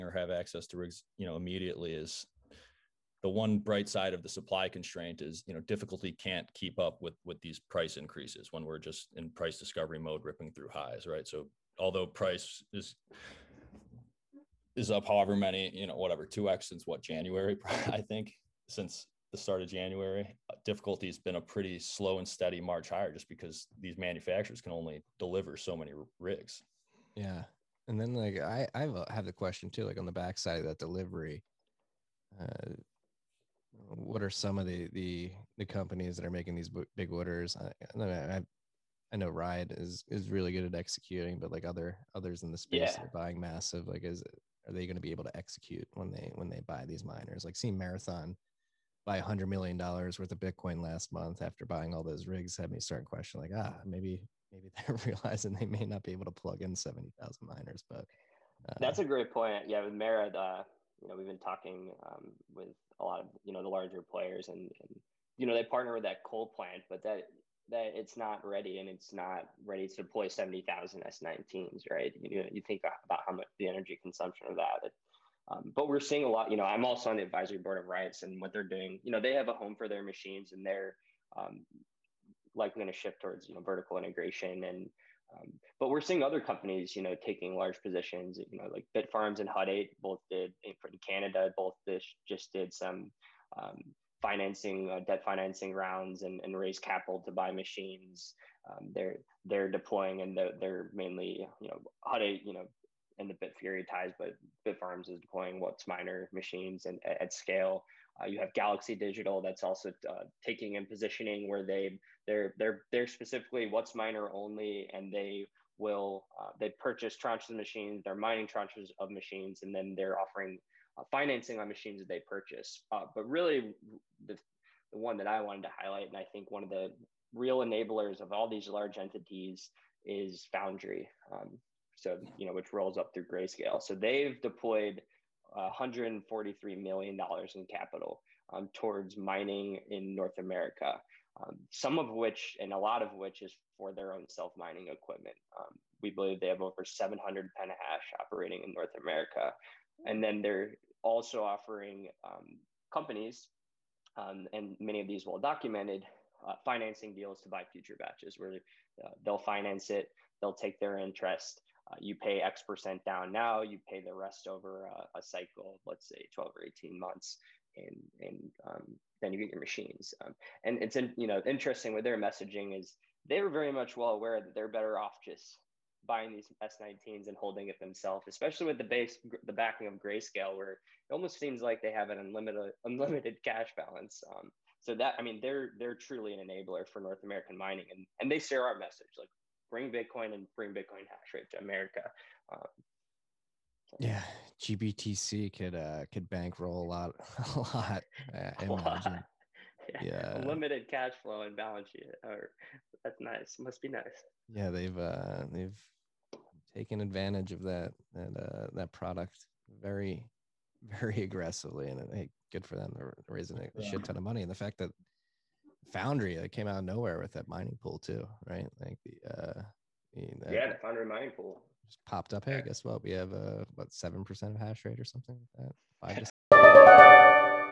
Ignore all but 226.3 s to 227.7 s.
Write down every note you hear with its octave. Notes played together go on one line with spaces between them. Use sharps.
D5
D#5
C#5
F#5
D5